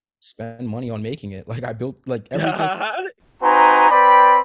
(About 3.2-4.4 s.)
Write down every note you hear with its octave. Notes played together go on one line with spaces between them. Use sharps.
C4 D#4 F#4 B4 G#5 A#5
C4 B4 D5 G5 B5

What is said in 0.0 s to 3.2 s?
spend money on making it. Like I built like everything.